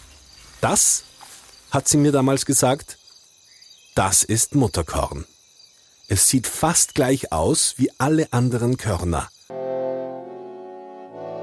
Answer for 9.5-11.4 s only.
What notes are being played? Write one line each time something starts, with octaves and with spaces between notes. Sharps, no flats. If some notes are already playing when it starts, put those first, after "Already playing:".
Already playing: C3 F3 A3 C4
F#3 A3 C#4 F#4
A2 E3 A3 D4 F#4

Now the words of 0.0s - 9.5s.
Das, hat sie mir damals gesagt, das ist Mutterkorn. Es sieht fast gleich aus wie alle anderen Körner,